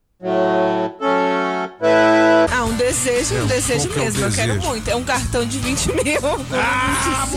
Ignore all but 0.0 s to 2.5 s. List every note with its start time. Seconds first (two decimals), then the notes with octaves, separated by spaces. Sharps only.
0.22 A2 F#3 A3
1.01 F#3 A3 C#4 A4
1.81 A2 A3 E4 B4 E5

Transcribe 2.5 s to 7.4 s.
Ah, um desejo, É, um desejo é mesmo. Eu quero muito. É um cartão de 20 mil. Ah, 25.